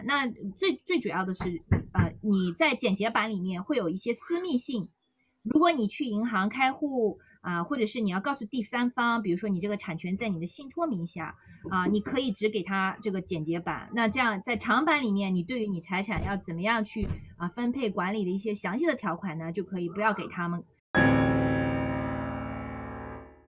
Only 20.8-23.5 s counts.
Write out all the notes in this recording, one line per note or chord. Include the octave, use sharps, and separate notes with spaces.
A1 D2 C4 G#6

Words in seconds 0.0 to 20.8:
那最最主要的是，呃，你在简洁版里面会有一些私密性。如果你去银行开户啊，或者是你要告诉第三方，比如说你这个产权在你的信托名下啊，你可以只给他这个简洁版。那这样在长版里面，你对于你财产要怎么样去啊分配管理的一些详细的条款呢，就可以不要给他们。